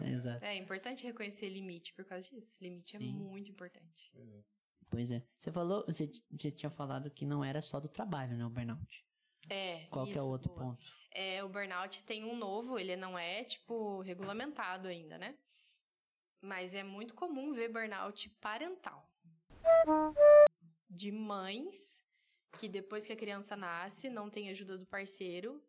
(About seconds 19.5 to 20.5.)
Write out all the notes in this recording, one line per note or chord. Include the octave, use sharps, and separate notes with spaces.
E5
D#4
D5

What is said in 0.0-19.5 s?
Exato. É importante reconhecer limite por causa disso. Limite Sim. é muito importante. É. Pois é. Você falou, você, você tinha falado que não era só do trabalho, né? O burnout. É. Qual que é o isso, outro boa. ponto? É, o burnout tem um novo, ele não é, tipo, regulamentado ainda, né? Mas é muito comum ver burnout parental.